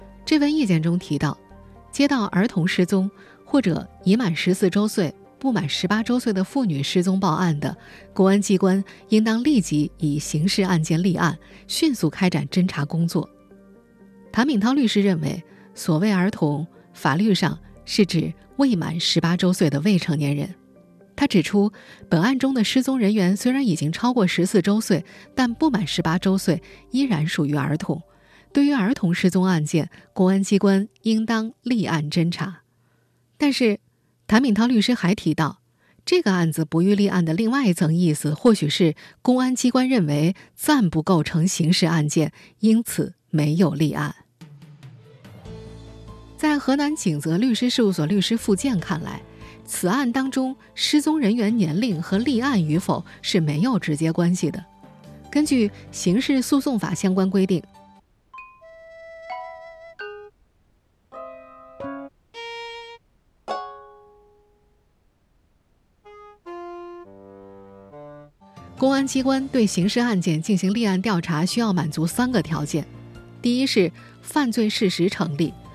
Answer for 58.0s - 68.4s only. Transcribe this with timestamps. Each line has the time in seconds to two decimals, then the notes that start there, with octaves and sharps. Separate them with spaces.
58.34 C6 D#7
58.61 E5
59.30 F#5 B5
59.99 G#4 G#5 F#6 G6
61.12 C4 D#5 E5
61.80 C#4 B4 C#5 F5
62.34 A#4
63.48 G#4 C#5 F#5
66.05 G#4
66.46 F4
67.05 G2
67.91 D3